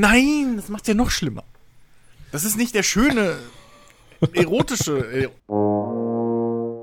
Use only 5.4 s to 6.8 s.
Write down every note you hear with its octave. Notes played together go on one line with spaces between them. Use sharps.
G#2
A#2